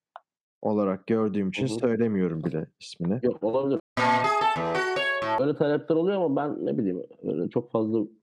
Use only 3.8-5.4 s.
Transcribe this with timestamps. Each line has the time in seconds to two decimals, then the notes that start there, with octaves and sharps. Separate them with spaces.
3.97 A#2
4.24 G#4
4.41 A4
4.56 E2
4.75 F#4
4.96 C#5
5.22 A2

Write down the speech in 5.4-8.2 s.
Öyle talepler oluyor ama ben ne bileyim öyle çok fazla